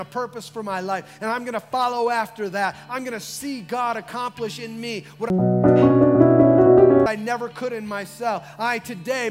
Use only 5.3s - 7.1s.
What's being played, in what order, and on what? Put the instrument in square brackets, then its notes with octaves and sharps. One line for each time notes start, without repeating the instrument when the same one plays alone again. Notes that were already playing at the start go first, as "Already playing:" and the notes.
Already playing: [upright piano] F#3
B2
[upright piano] B2 [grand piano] D4
[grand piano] C#4
[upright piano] B2
[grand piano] D4
[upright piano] B2
[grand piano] E4
[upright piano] C#4 [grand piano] E4
[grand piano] F#4
[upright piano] B2
[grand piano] G4
[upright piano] C#4